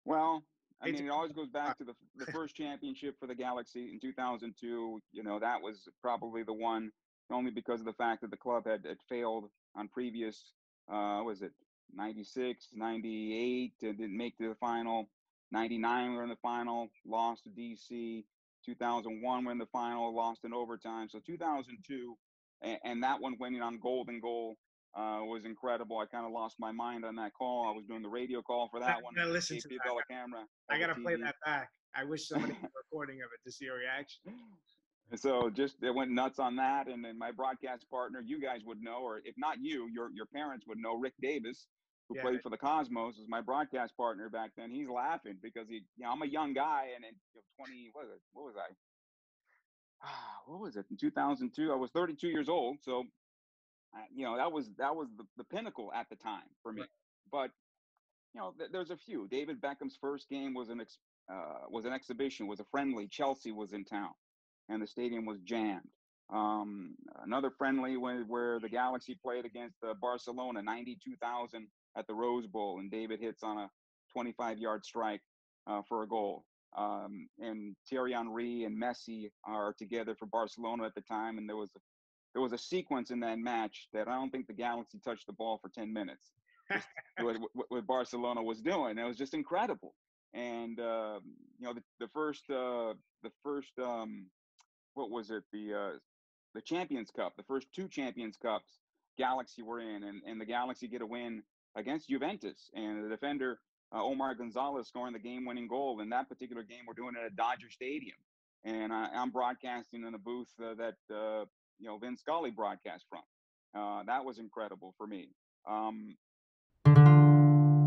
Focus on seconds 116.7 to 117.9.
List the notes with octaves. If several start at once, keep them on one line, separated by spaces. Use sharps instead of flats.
D3
D3
F4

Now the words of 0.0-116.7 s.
Well, I mean, it always goes back to the the first championship for the Galaxy in 2002. You know, that was probably the one, only because of the fact that the club had, had failed on previous. Uh, was it 96, 98? Didn't make the final. 99 we're in the final, lost to DC. 2001 we're in the final, lost in overtime. So 2002, and, and that one winning on golden goal uh, was incredible. I kind of lost my mind on that call. I was doing the radio call for that I one. gotta listen to that. camera. I gotta play that back. I wish somebody had a recording of it to see your reaction. So just it went nuts on that, and then my broadcast partner, you guys would know, or if not you, your your parents would know, Rick Davis, who Yeah. played for the Cosmos, was my broadcast partner back then. He's laughing because he, you know, I'm a young guy, and in you know, 20, what was it? What was I? Ah, what was it? In 2002, I was 32 years old, so uh, you know that was that was the, the pinnacle at the time for me. Right. But you know, th- there's a few. David Beckham's first game was an ex- uh, was an exhibition, was a friendly. Chelsea was in town, and the stadium was jammed. Um, another friendly where, where the Galaxy played against uh, Barcelona, 92,000 at the Rose Bowl, and David hits on a 25-yard strike uh, for a goal. Um, and Thierry Henry and Messi are together for Barcelona at the time, and there was a, there was a sequence in that match that I don't think the Galaxy touched the ball for 10 minutes. what, what, what Barcelona was doing. It was just incredible. And um, you know, the, the first, uh, the first, um, what was it? The uh, the Champions Cup, the first two Champions Cups, Galaxy were in, and, and the Galaxy get a win against Juventus, and the defender uh, Omar Gonzalez scoring the game-winning goal. In that particular game, we're doing it at Dodger Stadium, and I, I'm broadcasting in a booth uh, that uh, you know Vin Scully broadcast from. Uh, that was incredible for me. Um,